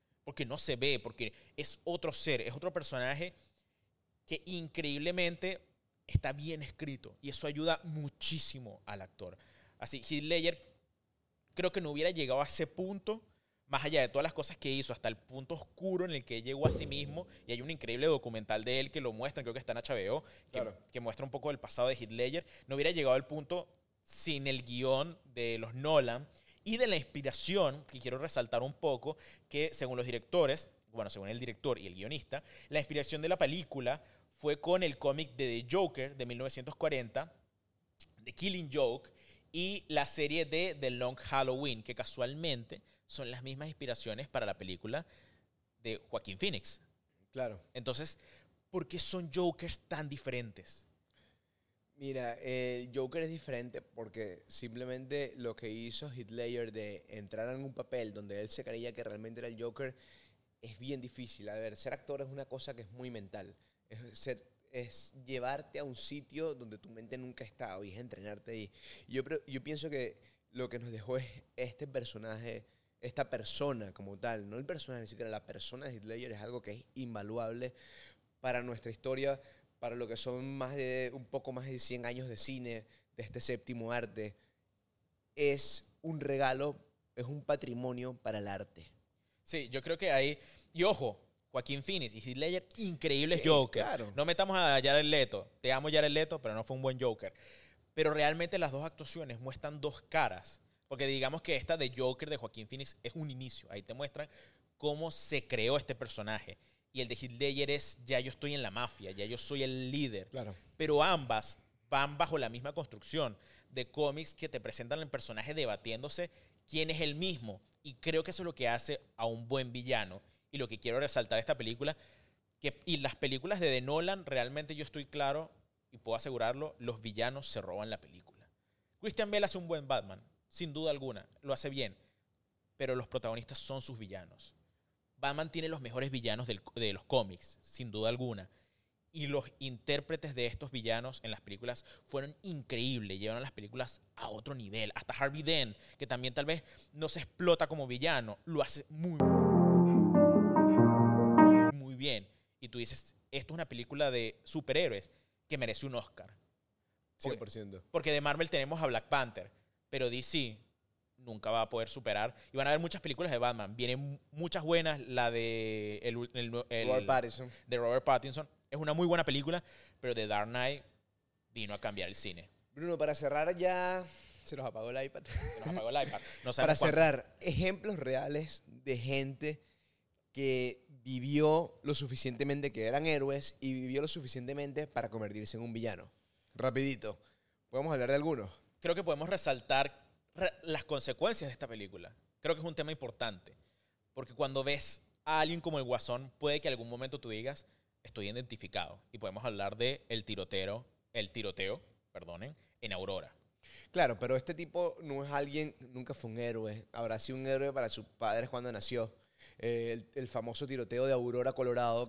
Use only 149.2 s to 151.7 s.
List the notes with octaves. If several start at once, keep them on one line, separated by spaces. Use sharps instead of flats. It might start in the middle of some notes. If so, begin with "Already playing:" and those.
Already playing: F2 C3 G#3
A#3
F3
F3
G#2
G#2 D4
G#3
G3 D#4
A#2
A#2
A#3
G3 D#4